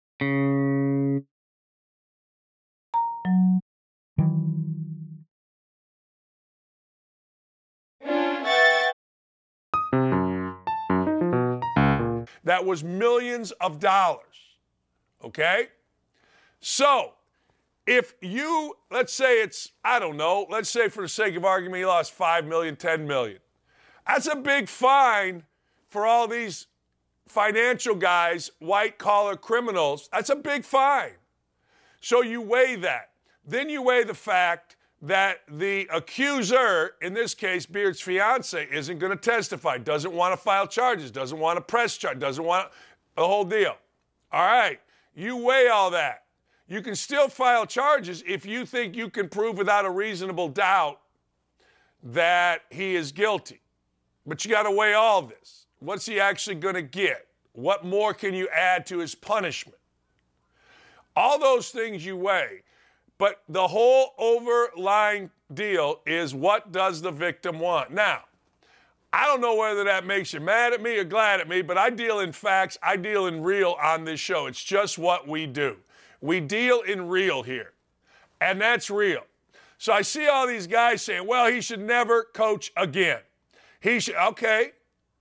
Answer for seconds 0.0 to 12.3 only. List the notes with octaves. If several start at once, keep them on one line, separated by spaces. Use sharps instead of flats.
C#3
A#5
F#3
D#3 E3 F#3
C#4 D4 F4
B4 E5 F#5 G5 C#6 A6
D#6
C3
F#2
A5
F#2
D#4
F3
B2
A#5
C#2
A#2